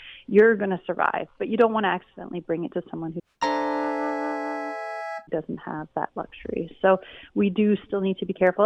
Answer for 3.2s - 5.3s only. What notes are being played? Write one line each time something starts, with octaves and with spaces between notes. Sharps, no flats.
D4 A4 C5 E5 G#5 A#5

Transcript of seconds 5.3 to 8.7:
doesn't have that luxury. So we do still need to be careful.